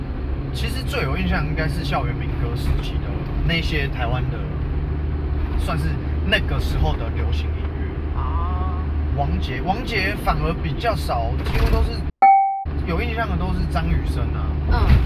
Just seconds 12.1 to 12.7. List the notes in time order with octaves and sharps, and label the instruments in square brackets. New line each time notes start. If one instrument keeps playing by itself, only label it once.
[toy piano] G5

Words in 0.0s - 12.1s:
其实最有印象应该是校园民歌时期的那些台湾的，算是那个时候的流行音王杰，王杰反而比较少，几乎都是